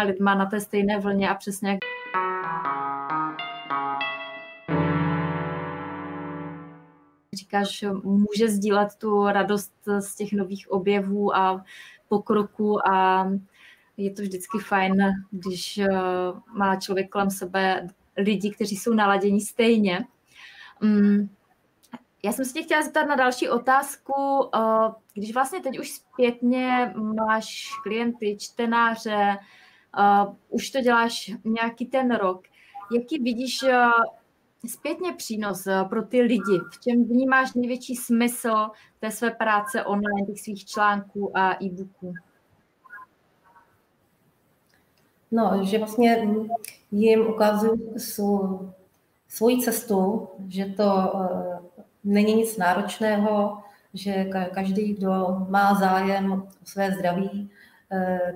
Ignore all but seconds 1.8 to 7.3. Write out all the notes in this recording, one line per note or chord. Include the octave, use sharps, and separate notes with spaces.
B4
F#3
E3
C#3
D#3
F5
C#3
E5
F#2 D3 E3